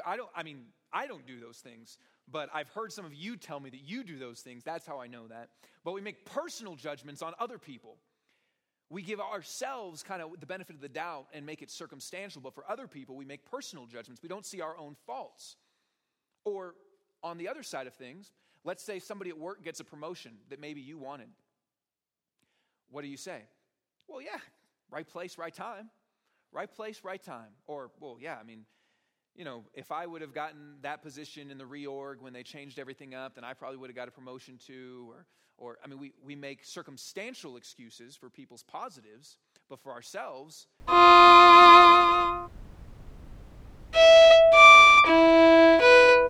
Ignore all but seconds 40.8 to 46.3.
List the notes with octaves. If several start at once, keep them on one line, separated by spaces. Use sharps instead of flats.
F4 D#6
E5
D6
E4
B4